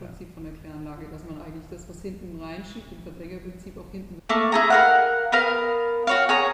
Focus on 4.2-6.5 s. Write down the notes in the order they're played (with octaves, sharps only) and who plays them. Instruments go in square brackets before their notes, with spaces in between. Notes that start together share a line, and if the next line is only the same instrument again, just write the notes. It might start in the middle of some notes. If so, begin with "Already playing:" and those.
[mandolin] A3 A#3
E4 G#4 A#5
A#4 F5 F#5
B3 A#4 F5
F#4 C#5 F5
G#4 C#5 A#5